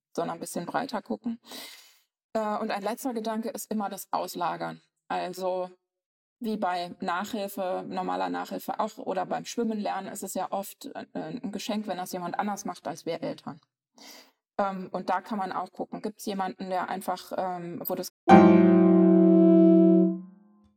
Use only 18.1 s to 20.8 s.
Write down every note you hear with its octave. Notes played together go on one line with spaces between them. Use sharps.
G#2 F3 F#3 E4 G5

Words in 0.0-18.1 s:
sondern ein bisschen breiter gucken. Äh, und ein letzter Gedanke ist immer das Auslagern. Also wie bei Nachhilfe, normaler Nachhilfe auch oder beim Schwimmen lernen ist es ja oft äh, ein Geschenk, wenn das jemand anders macht als wir Eltern. Ähm, und da kann man auch gucken, gibt es jemanden, der einfach, ähm, wo das